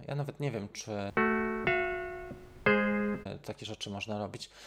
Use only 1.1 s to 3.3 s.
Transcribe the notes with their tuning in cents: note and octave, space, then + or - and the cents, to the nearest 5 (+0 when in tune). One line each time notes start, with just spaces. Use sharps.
A3 +0 F#4 +10
F#4 -30 E5 +45
G#3 -10 G#4 +0 C5 +0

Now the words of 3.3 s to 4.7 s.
takie rzeczy można robić,